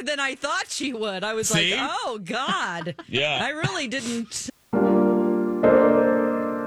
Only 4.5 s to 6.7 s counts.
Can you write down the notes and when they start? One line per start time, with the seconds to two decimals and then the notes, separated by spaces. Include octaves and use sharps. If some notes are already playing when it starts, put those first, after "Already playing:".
4.73 G3 A#3 D4 F4
5.63 A#3 D4 A4 C5 D#5